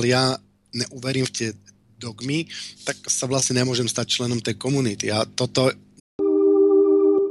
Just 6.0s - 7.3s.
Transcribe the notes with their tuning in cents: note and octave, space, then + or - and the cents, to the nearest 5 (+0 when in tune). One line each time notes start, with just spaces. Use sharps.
D#4 +0 G4 +15